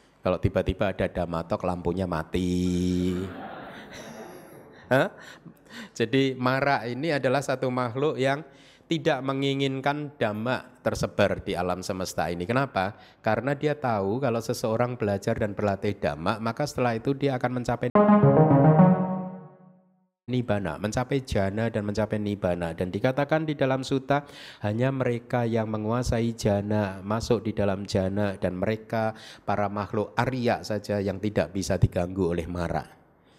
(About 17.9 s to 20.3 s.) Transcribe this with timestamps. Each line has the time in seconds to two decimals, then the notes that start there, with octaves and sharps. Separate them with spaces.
17.95 G#3
18.08 G#3
18.23 C#3
18.37 D#3
18.50 C#3
18.64 D#3
18.79 F#3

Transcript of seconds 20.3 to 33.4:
nibbana, mencapai jana dan mencapai nibbana. Dan dikatakan di dalam suta hanya mereka yang menguasai jana masuk di dalam jana dan mereka para makhluk Arya saja yang tidak bisa diganggu oleh mara.